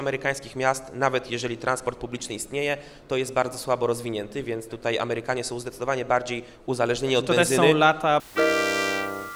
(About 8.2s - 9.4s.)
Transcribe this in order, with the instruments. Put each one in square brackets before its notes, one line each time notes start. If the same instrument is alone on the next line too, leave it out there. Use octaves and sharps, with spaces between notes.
[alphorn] G2 [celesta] E4 A#4 D#5 [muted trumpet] G4 [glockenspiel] D6 F6 B6